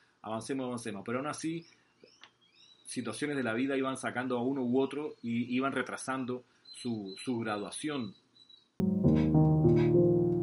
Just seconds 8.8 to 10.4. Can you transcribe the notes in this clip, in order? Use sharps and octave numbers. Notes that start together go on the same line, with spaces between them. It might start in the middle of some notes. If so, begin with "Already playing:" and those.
Already playing: G#2 F#3
D#2
D#3
A#2
F3